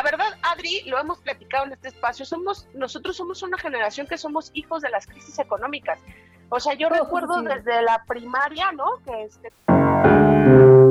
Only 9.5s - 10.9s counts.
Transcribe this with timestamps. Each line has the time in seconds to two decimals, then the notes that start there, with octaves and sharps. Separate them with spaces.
9.68 F#1
10.04 D2 G#3
10.46 C3